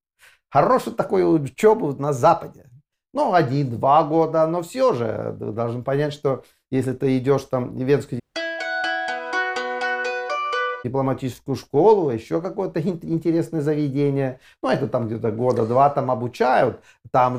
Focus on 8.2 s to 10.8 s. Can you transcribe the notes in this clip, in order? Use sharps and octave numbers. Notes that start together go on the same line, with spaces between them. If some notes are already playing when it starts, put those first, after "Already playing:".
E4
F#5
E4
B3
F#4
B3
F#4
B4
D5
B4